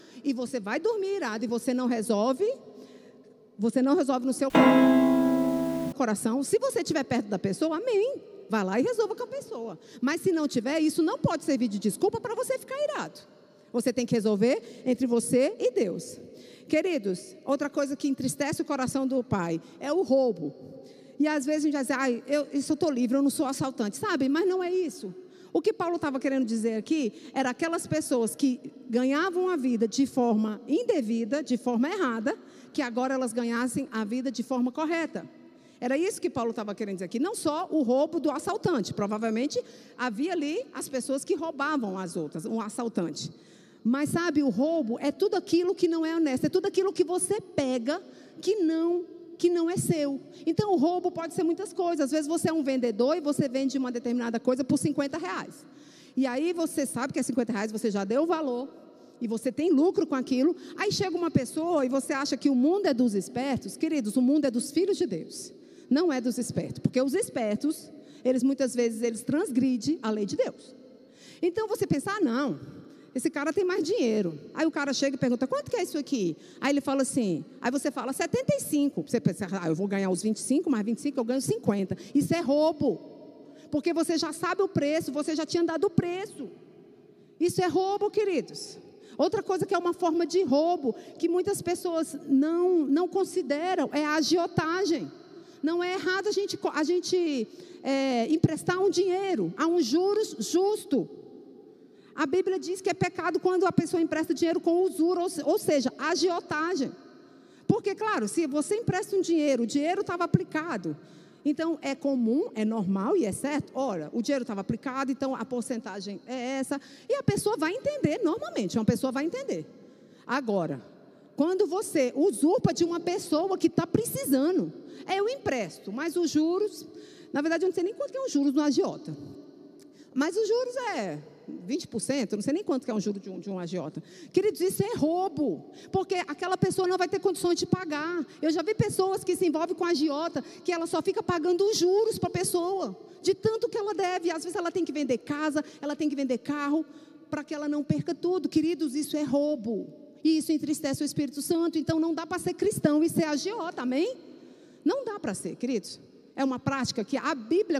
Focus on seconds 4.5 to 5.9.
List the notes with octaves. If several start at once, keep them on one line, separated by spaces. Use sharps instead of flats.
E2 C4 C#4 E4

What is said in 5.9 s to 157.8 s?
coração. Se você estiver perto da pessoa, amém. Vai lá e resolva com a pessoa. Mas se não tiver, isso não pode servir de desculpa para você ficar irado. Você tem que resolver entre você e Deus. Queridos, outra coisa que entristece o coração do pai é o roubo. E às vezes a gente dizer, ah, eu, isso eu estou livre, eu não sou assaltante, sabe? Mas não é isso. O que Paulo estava querendo dizer aqui era aquelas pessoas que ganhavam a vida de forma indevida, de forma errada, que agora elas ganhassem a vida de forma correta. Era isso que Paulo estava querendo dizer aqui. Não só o roubo do assaltante. Provavelmente havia ali as pessoas que roubavam as outras, um assaltante. Mas sabe, o roubo é tudo aquilo que não é honesto, é tudo aquilo que você pega que não que não é seu. Então o roubo pode ser muitas coisas. Às vezes você é um vendedor e você vende uma determinada coisa por 50 reais. E aí você sabe que é 50 reais, você já deu o valor e você tem lucro com aquilo. Aí chega uma pessoa e você acha que o mundo é dos espertos. Queridos, o mundo é dos filhos de Deus. Não é dos espertos. Porque os espertos, eles muitas vezes eles transgridem a lei de Deus. Então você pensa, ah, não, esse cara tem mais dinheiro. Aí o cara chega e pergunta, quanto que é isso aqui? Aí ele fala assim, aí você fala 75. Você pensa, ah, eu vou ganhar os 25, mais 25 eu ganho 50. Isso é roubo. Porque você já sabe o preço, você já tinha dado o preço. Isso é roubo, queridos. Outra coisa que é uma forma de roubo, que muitas pessoas não, não consideram, é a agiotagem. Não é errado a gente, a gente é, emprestar um dinheiro a um juros justo. A Bíblia diz que é pecado quando a pessoa empresta dinheiro com usura, ou, ou seja, agiotagem. Porque, claro, se você empresta um dinheiro, o dinheiro estava aplicado, então, é comum, é normal e é certo. Olha, o dinheiro estava aplicado, então a porcentagem é essa. E a pessoa vai entender, normalmente, uma pessoa vai entender. Agora, quando você usurpa de uma pessoa que está precisando, é o empresto, mas os juros, na verdade, eu não sei nem quanto é os juros no agiota. Mas os juros é 20%, não sei nem quanto que é um juro de um, de um agiota. Queridos, isso é roubo, porque aquela pessoa não vai ter condições de pagar. Eu já vi pessoas que se envolvem com agiota, que ela só fica pagando os juros para a pessoa, de tanto que ela deve. Às vezes ela tem que vender casa, ela tem que vender carro, para que ela não perca tudo. Queridos, isso é roubo. E isso entristece o Espírito Santo. Então não dá para ser cristão e ser agiota, amém? Não dá para ser, queridos. É uma prática que a Bíblia